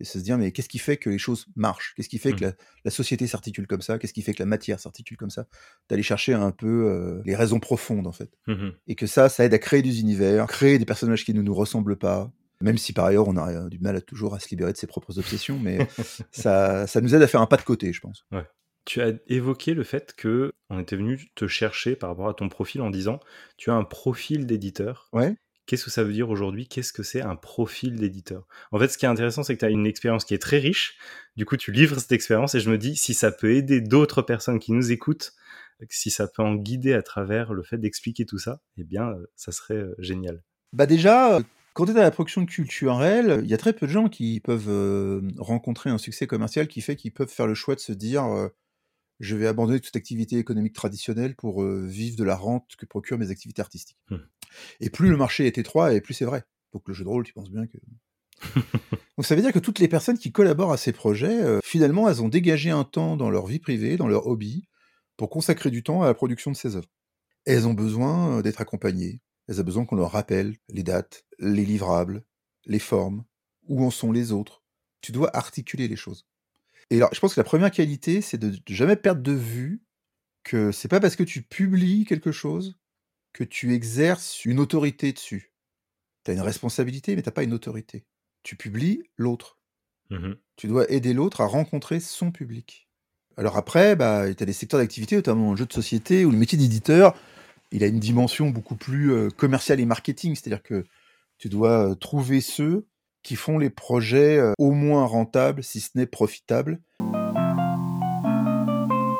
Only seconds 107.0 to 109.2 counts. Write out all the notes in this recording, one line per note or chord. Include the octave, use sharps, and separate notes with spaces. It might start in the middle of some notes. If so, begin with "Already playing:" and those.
Already playing: A2 F#3 A3 C4
D#5
F2 C3 F3 E5
F5
F#5
C3 F3 A3 C#4 E5
D#5
D5
C5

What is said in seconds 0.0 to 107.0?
Et c'est se dire, mais qu'est-ce qui fait que les choses marchent? Qu'est-ce qui fait que Mhm. la, la société s'articule comme ça? Qu'est-ce qui fait que la matière s'articule comme ça? D'aller chercher un peu euh, les raisons profondes, en fait. Mhm. Et que ça, ça aide à créer des univers, créer des personnages qui ne nous ressemblent pas. Même si par ailleurs, on a euh, du mal à toujours à se libérer de ses propres obsessions, mais ça, ça nous aide à faire un pas de côté, je pense. Tu as évoqué le fait que on était venu te chercher par rapport à ton profil en disant tu as un profil d'éditeur. Ouais. Qu'est-ce que ça veut dire aujourd'hui Qu'est-ce que c'est un profil d'éditeur? En fait, ce qui est intéressant, c'est que tu as une expérience qui est très riche. Du coup, tu livres cette expérience et je me dis, si ça peut aider d'autres personnes qui nous écoutent, si ça peut en guider à travers le fait d'expliquer tout ça, eh bien, euh, ça serait euh, génial. Bah déjà, euh, quand tu es dans la production culturelle, il y a très peu de gens qui peuvent rencontrer un succès commercial qui fait qu'ils peuvent faire le choix de se dire je vais abandonner toute activité économique traditionnelle pour vivre de la rente que procurent mes activités artistiques. Hmm. Et plus le marché est étroit, et plus c'est vrai. Donc le jeu de rôle, tu penses bien que... Donc ça veut dire que toutes les personnes qui collaborent à ces projets, euh, finalement, elles ont dégagé un temps dans leur vie privée, dans leur hobby, pour consacrer du temps à la production de ces œuvres. Et elles ont besoin euh, d'être accompagnées. Elles ont besoin qu'on leur rappelle les dates, les livrables, les formes, où en sont les autres. Tu dois articuler les choses. Et alors, je pense que la première qualité, c'est de de jamais perdre de vue que c'est pas parce que tu publies quelque chose que tu exerces une autorité dessus. Tu as une responsabilité, mais tu pas une autorité. Tu publies l'autre. Mmh tu dois aider l'autre à rencontrer son public. Alors après, bah, tu as des secteurs d'activité, notamment le jeu de société, où le métier d'éditeur, il a une dimension beaucoup plus euh, commerciale et marketing. C'est-à-dire que tu dois euh, trouver ceux qui font les projets euh, au moins rentables, si ce n'est profitables.